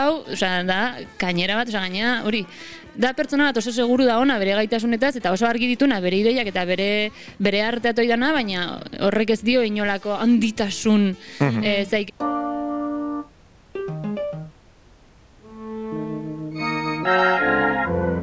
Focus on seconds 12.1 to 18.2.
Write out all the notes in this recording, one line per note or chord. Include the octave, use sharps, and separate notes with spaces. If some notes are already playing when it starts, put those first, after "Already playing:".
A#3 D4
G4
D#3
G#3
D5
D#3
A3
D#3
A#3 D#6 C#7
F#3 F5 F#5 G#5 A#5 E6 G6
C#2 D3 C4 F4
C2 F2 F3 B4